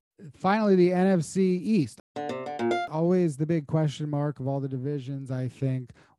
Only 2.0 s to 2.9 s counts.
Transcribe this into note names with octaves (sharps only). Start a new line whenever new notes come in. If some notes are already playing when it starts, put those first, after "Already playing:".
D3
C3
D3
A#2
F5